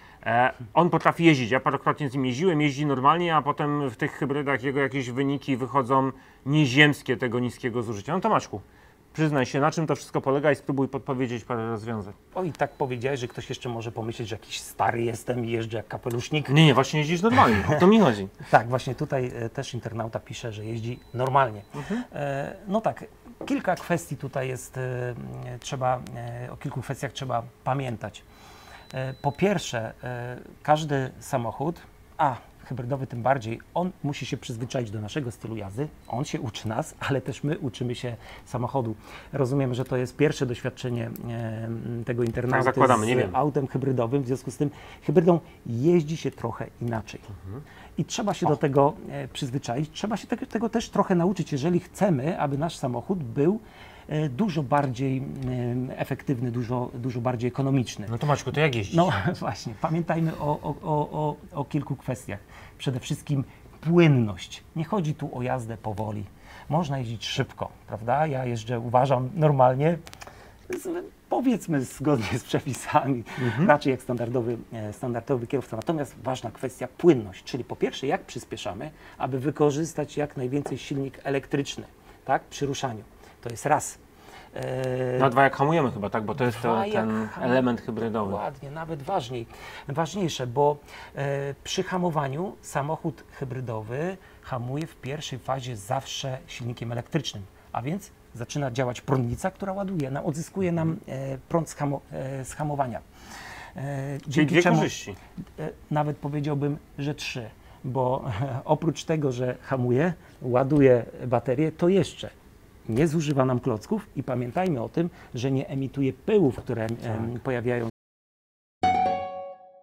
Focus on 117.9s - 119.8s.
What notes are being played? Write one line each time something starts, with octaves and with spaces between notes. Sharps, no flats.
F#5
G5
C#5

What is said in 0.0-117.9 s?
E, on potrafi jeździć. Ja parokrotnie z nim jeździłem, jeździ normalnie, a potem w tych hybrydach jego jakieś wyniki wychodzą nieziemskie tego niskiego zużycia. No to Maćku, przyznaj się, na czym to wszystko polega i spróbuj podpowiedzieć parę rozwiązań. O i tak powiedziałeś, że ktoś jeszcze może pomyśleć, że jakiś stary jestem i jeżdżę jak kapelusznik. Nie, nie, właśnie jeździsz normalnie, o to mi chodzi. Tak, właśnie tutaj e, też internauta pisze, że jeździ normalnie. Mhm. E, no tak, kilka kwestii tutaj jest, e, trzeba, e, o kilku kwestiach trzeba pamiętać. E, po pierwsze, e, każdy samochód, a hybrydowy tym bardziej, on musi się przyzwyczaić do naszego stylu jazdy, on się uczy nas, ale też my uczymy się samochodu. Rozumiem, że to jest pierwsze doświadczenie e, tego internauty Tak zakładamy, z nie wiemy. autem hybrydowym, w związku z tym hybrydą jeździ się trochę inaczej. I trzeba się do tego e, przyzwyczaić, trzeba się tego, tego też trochę nauczyć, jeżeli chcemy, aby nasz samochód był dużo bardziej em, efektywny, dużo, dużo bardziej ekonomiczny. No to Maćku, to jak jeździć? No właśnie, pamiętajmy o, o, o, o, kilku kwestiach. Przede wszystkim płynność. Nie chodzi tu o jazdę powoli. Można jeździć szybko, prawda? Ja jeżdżę, uważam, normalnie, z, powiedzmy zgodnie z przepisami, raczej jak standardowy, e, standardowy kierowca. Natomiast ważna kwestia płynność, czyli po pierwsze jak przyspieszamy, aby wykorzystać jak najwięcej silnik elektryczny, tak, przy ruszaniu. To jest raz. E, Na dwa jak hamujemy chyba, tak? Bo to jest to, ten element hybrydowy. Dokładnie, nawet ważniej, ważniejsze, bo e, przy hamowaniu samochód hybrydowy hamuje w pierwszej fazie zawsze silnikiem elektrycznym, a więc zaczyna działać prądnica, która ładuje, nam, odzyskuje nam e, prąd z, hamo, e, z hamowania. E, Czyli dwie czemu- korzyści. e, nawet powiedziałbym, że trzy, bo oprócz tego, że hamuje, ładuje baterię, to jeszcze nie zużywa nam klocków i pamiętajmy o tym, że nie emituje pyłów, które em, pojawiają